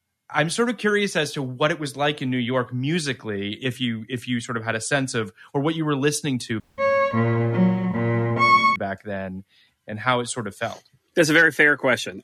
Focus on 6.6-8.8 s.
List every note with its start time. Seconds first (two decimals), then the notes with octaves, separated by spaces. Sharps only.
6.78 C#5
7.13 A#2
7.52 F#3
7.93 A#2
8.38 C#6